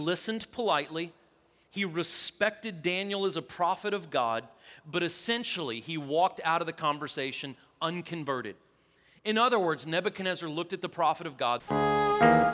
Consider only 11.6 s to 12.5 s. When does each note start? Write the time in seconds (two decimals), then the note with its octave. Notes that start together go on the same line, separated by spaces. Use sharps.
11.70 D2 G#4
12.21 D#2 E3 A#3 F5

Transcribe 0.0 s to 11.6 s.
listened politely. He respected Daniel as a prophet of God, but essentially he walked out of the conversation unconverted. In other words, Nebuchadnezzar looked at the prophet of God,